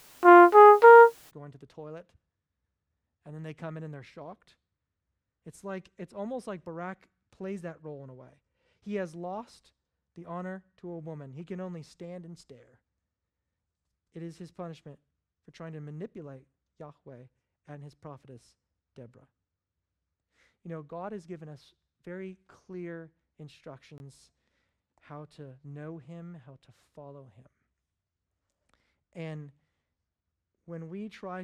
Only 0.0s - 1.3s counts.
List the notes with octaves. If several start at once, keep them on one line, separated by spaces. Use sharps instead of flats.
F4
G#4
A#4